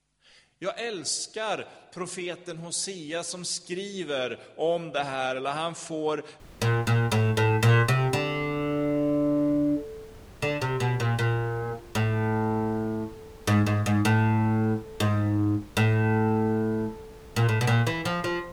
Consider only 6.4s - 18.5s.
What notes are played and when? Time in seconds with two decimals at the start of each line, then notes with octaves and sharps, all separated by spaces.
6.62 A#2
6.87 A#2
7.12 A2
7.37 A2
7.63 A#2
7.88 C3
8.13 D3
10.42 D3
10.62 C3
10.80 B2
11.00 A#2
11.19 A#2
11.95 A2
13.47 G#2
13.67 G#2
13.86 G#2
14.05 A2
15.00 G#2
15.77 A2
17.36 A#2
17.49 A2
17.61 B2
17.67 A#2
17.87 E3
18.05 F3
18.24 F3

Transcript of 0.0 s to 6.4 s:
Jag älskar profeten Hosea som skriver om det här, eller han får